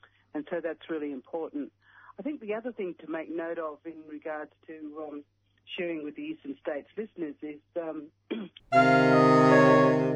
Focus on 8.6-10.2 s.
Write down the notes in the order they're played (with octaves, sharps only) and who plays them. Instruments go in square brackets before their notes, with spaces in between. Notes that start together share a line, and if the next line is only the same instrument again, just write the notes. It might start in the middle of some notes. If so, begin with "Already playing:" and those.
[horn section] C3 D#3 F5
D#5
C#5